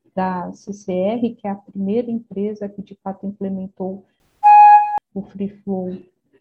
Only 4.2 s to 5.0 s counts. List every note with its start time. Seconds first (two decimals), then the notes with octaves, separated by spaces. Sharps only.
4.43 G#5